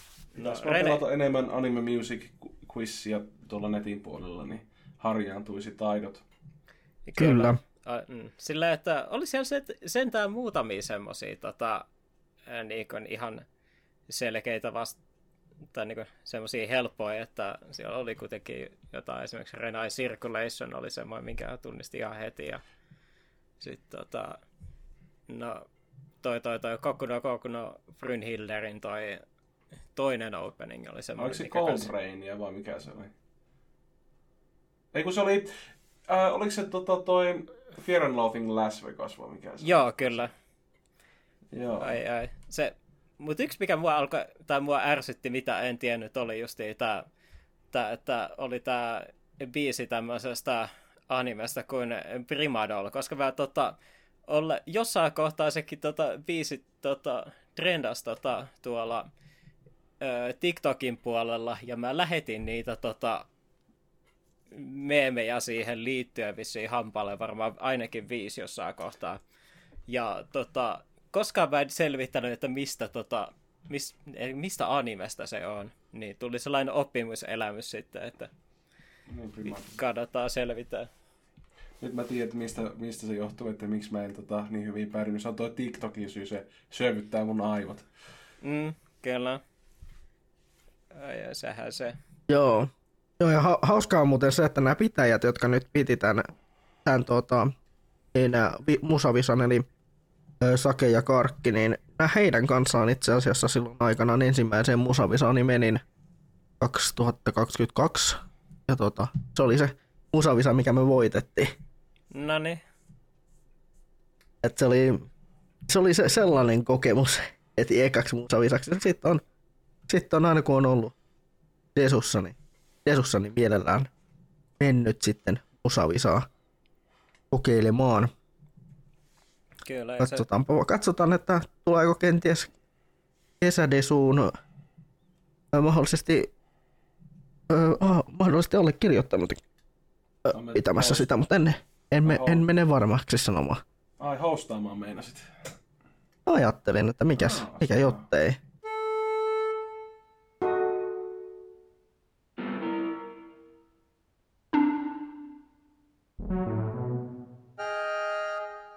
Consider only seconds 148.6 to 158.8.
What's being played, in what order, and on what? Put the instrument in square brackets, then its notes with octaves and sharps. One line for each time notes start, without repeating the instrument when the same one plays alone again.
[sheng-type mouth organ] A4
[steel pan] F#4 A4 D#5 D#6
[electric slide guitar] G3 A3 B3 C4 F4
E4 A#4
[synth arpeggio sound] C4 D4 D#4
[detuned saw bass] D#1
F#3
A2
B2
[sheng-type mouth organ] G#4 D#5 G5 F6